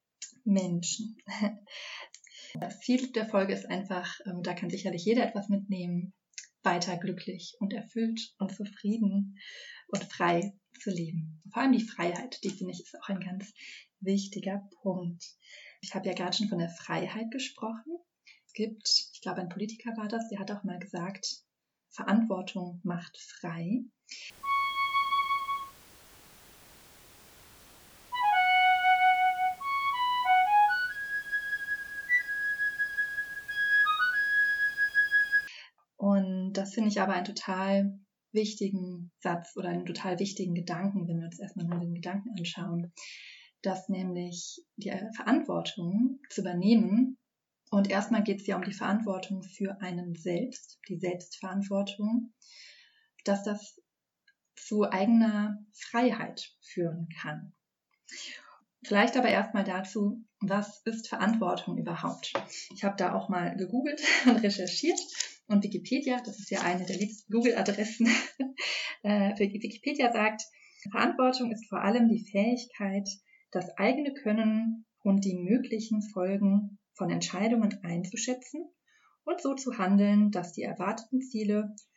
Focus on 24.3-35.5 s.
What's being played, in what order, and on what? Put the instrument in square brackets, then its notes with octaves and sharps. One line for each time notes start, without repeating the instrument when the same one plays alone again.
[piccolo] C#6
B5
G#5
F#5
C#6
B5
F#5
G#5
F#6
G#6
B6
G#6
G#6
D#6
F#6
G#6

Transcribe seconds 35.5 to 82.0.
Und das finde ich aber einen total wichtigen Satz oder einen total wichtigen Gedanken, wenn wir uns erstmal nur den Gedanken anschauen, dass nämlich die Verantwortung zu übernehmen und erstmal geht es ja um die Verantwortung für einen selbst, die Selbstverantwortung, dass das zu eigener Freiheit führen kann. Vielleicht aber erstmal dazu, was ist Verantwortung überhaupt? Ich habe da auch mal gegoogelt und recherchiert und Wikipedia, das ist ja eine der liebsten Google-Adressen, äh, Wikipedia sagt, Verantwortung ist vor allem die Fähigkeit, das eigene Können und die möglichen Folgen von Entscheidungen einzuschätzen und so zu handeln, dass die erwarteten Ziele